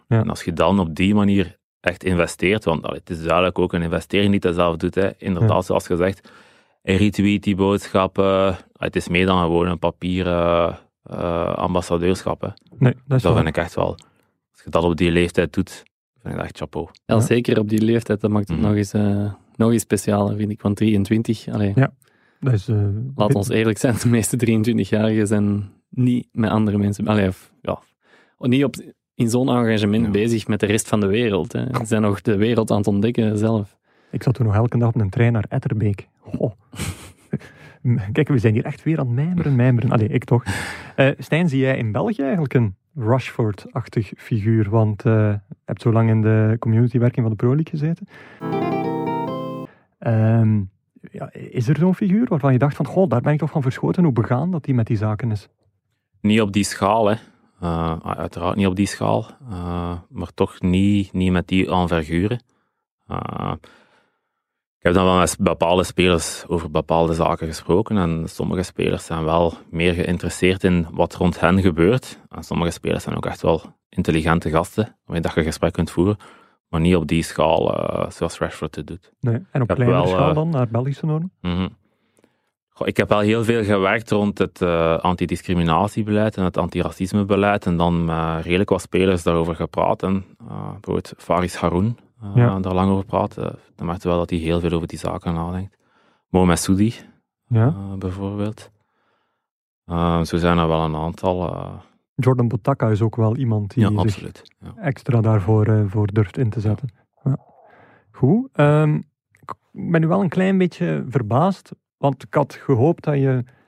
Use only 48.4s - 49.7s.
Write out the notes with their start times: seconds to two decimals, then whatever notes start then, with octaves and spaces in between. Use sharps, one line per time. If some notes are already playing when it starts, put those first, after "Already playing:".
Already playing: C3 E3 A3 E4
48.52 G4
48.62 F4
48.72 G4
48.84 A#4
49.06 A#4
49.27 C5